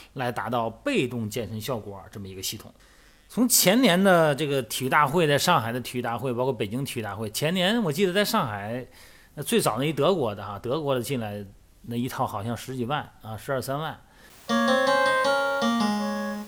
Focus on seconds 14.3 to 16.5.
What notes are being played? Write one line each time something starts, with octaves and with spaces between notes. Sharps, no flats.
A#3 C#5
C4
C#4 C5
D#4
C#4 A#4
A#3
G#3
C#5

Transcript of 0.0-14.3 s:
来达到被动健身效果这么一个系统。从前年的这个体育大会，在上海的体育大会，包括北京体育大会，前年我记得在上海。最早那一德国的哈，德国的进来那一套好像十几万啊，十二三万。